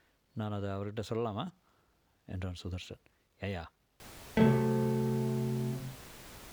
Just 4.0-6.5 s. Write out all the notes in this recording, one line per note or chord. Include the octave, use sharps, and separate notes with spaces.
C3 F#3 A3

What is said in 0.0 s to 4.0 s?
நான் அதை அவர்கிட்ட சொல்லலாமா? என்றான் சுதர்ஷன் ஏயா